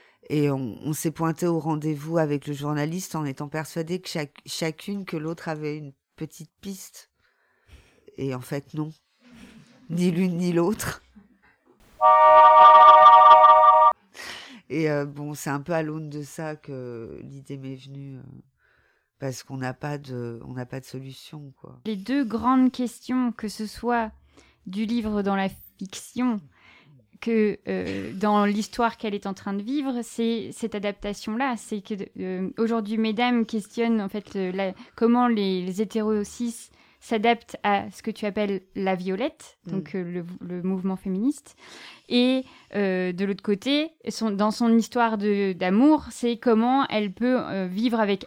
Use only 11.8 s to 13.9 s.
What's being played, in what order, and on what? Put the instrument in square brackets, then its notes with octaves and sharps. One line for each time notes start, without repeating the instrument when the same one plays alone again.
[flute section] D#5 F#5 A#5 D6